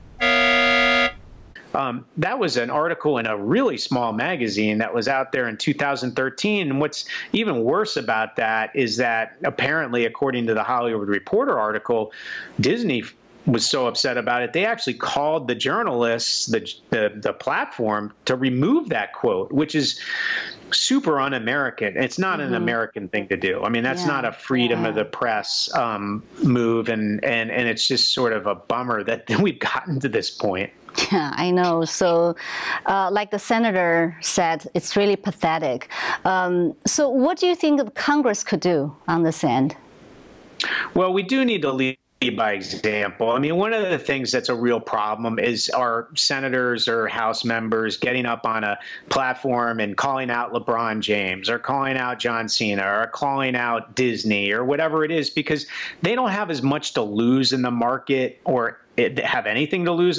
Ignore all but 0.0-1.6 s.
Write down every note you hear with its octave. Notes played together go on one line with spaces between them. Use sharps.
B3 A#4 C#5 E5 F5